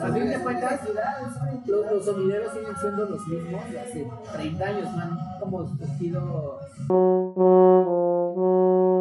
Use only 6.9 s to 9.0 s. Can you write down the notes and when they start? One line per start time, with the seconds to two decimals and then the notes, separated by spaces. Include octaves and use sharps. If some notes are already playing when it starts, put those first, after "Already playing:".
Already playing: F#3
7.37 F#3
7.85 F3
8.33 F#3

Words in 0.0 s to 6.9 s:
A fin de cuentas, los, los sonideros siguen siendo los mismos de hace 30 años, no han como surgido,